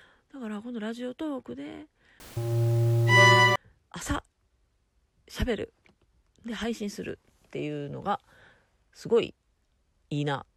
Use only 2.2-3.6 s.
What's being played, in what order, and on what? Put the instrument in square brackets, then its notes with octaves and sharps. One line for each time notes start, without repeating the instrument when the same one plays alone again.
[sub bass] A#2
[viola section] G3 F#4 D5 [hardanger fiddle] B5